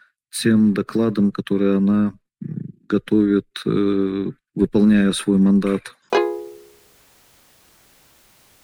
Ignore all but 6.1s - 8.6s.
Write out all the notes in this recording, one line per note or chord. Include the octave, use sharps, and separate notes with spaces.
F4 G#4 B4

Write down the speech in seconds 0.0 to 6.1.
тем докладам, которые она готовит, э, выполняя свой мандат.